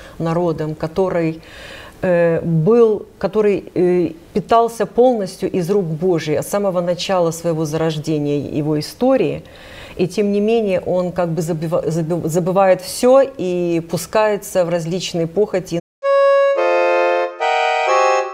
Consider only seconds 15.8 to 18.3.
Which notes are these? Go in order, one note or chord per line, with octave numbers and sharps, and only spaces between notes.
C#5
F4 A4 C5 D#5
A#4 D#5 E5 F#5 G5
F#4 G4 C5 D#5 G#5 E6